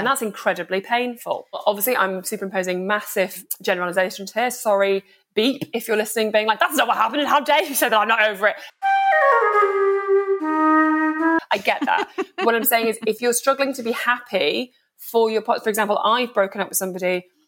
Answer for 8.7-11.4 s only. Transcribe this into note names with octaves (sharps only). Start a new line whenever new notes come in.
G5
D#5
C#5
A#4
G#4
G#4
G4
D#4
E4